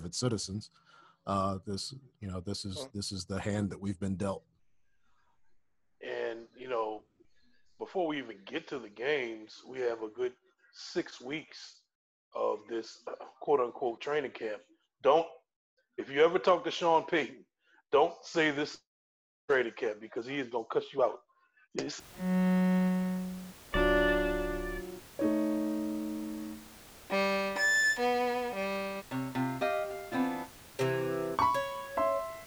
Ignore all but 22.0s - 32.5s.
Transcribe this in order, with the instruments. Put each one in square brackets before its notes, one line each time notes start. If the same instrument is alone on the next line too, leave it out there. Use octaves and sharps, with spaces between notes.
[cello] F#3
[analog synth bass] D1 [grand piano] F#3 F4 [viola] D4 [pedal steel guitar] D5
[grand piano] A3 D#4 C#5
[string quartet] G3
A6
B3
G3
[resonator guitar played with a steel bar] C3 C#5
C3 F4
G4 D#5 F5
F5
E3 B3 C4 D4 F4
[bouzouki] C3 E3
[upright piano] B5 C#6
[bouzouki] C#5
[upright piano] E5 C6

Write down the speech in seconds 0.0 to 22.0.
its citizens, uh, this you know, this is this is the hand that we've been dealt. And you know, before we even get to the games, we have a good six weeks of this uh, quote unquote training camp. Don't, if you ever talk to Sean Payton, don't say this training camp because he is gonna cuss you out. This